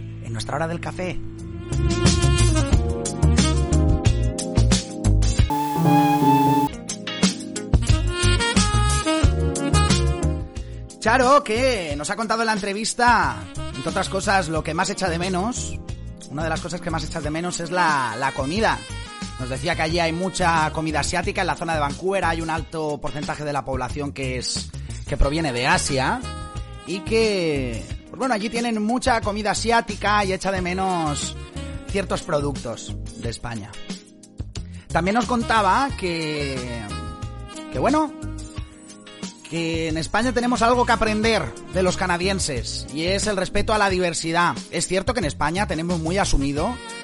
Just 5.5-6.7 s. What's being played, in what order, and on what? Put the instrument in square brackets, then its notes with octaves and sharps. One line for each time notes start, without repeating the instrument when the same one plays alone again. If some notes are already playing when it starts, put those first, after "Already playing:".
Already playing: [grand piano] D3 [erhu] A5
[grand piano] E3
[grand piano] D3 [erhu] G#5
[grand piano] C#3 [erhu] A5
[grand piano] D3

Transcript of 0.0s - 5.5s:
en nuestra hora del café.